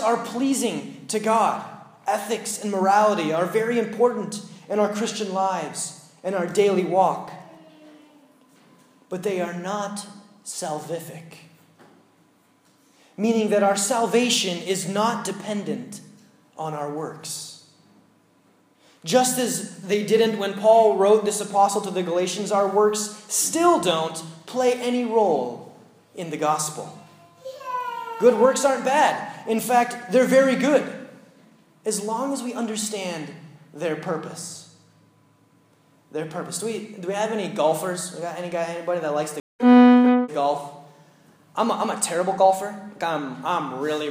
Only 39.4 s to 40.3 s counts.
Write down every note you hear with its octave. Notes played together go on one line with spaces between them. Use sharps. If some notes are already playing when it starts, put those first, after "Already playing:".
B3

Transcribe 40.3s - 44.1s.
golf? I'm a, I'm a terrible golfer. I'm, I'm really,